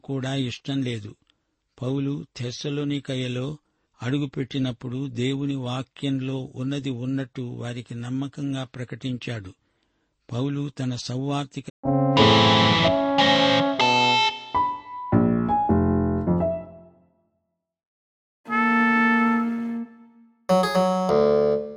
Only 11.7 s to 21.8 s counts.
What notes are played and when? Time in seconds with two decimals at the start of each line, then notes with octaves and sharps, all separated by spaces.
11.85 C#3 C4
12.17 F#2 A2 E3 G#4 A4
12.84 C#4 E5
13.18 E3 C5
13.79 B2 G#4 A5
14.55 B5
15.12 A#1
15.49 G#5
15.69 F1
16.27 F2
16.40 E5
18.50 A#3 A4
20.49 F#3
20.63 G#4
20.75 F#3
21.09 D2